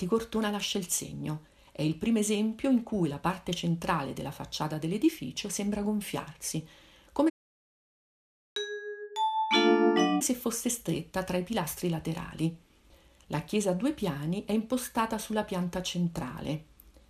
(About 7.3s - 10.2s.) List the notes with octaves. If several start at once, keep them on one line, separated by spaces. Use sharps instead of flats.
G#4
A5
A3 A#3 D4 F4 A4 F5
F#3 D4 D#5 F#5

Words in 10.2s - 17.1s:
se fosse stretta tra i pilastri laterali. La chiesa a due piani è impostata sulla pianta centrale,